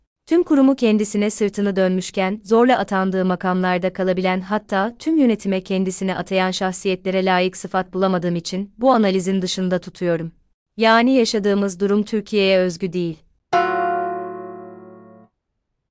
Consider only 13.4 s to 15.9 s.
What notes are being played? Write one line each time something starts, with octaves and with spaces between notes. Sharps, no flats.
A2 F#3 F4 F#4 F5